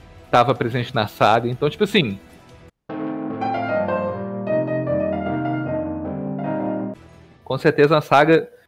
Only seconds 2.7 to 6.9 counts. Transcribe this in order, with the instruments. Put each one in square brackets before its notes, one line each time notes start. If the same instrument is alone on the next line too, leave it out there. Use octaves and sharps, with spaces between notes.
[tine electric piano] D#3 A3 C4
A2 A3 C4
[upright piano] G5
F5
[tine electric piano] G2 F3 A#3 D4 [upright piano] D#5
[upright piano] C5
[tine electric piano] A#2 G3 A#3
[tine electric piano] C3 F3 A3 D#4 [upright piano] D#5
[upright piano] D#5
[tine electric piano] F2 D#3 G3 A#3 [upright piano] D5
[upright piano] D#5
F5
[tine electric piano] C3 D#3 A#3 D#4 G4 [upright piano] F5
[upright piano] F5
[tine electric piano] F2 D#3 A#3 D4 [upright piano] D#5
[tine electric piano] D3 G3 C4
[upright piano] F5
[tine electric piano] A#2 G3 C4 D#4 [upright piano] D#5
[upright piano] F5
D#5